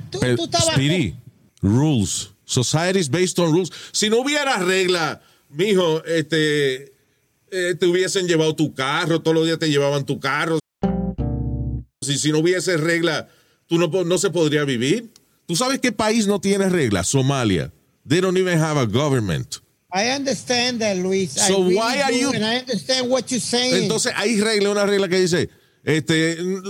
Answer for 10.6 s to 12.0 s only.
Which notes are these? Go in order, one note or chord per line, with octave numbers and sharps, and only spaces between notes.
B1 E2 F3 G3
C2 A#2 D3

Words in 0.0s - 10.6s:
tu, Pero, tabaco. Speedy, rules. Society is based on rules. Si no hubiera regla, mijo, este, eh, te hubiesen llevado tu carro, todos los días te llevaban tu carro.